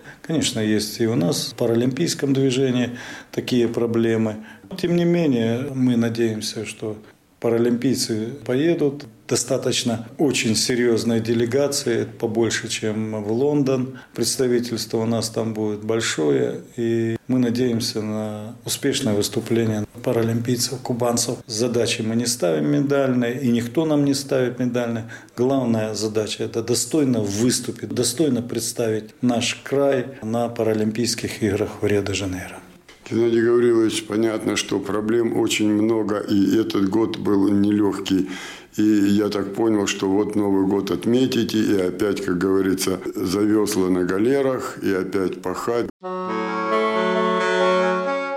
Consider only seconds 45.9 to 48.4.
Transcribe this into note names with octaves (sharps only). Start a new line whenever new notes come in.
F#3
A2
C#4
A3
F#3
A3
F#3
C#4
C#4
C#4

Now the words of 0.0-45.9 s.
Конечно, есть и у нас в паралимпийском движении такие проблемы. Тем не менее, мы надеемся, что паралимпийцы поедут. Достаточно очень серьезная делегация, побольше, чем в Лондон. Представительство у нас там будет большое, и мы надеемся на успешное выступление паралимпийцев, кубанцев. Задачи мы не ставим медальные, и никто нам не ставит медальные. Главная задача– это достойно выступить, достойно представить наш край на Паралимпийских играх в Рио-де-Жанейро. Геннадий Гаврилович, понятно, что проблем очень много, и этот год был нелегкий. И я так понял, что вот Новый год отметите, и опять, как говорится, завесла на галерах, и опять пахать.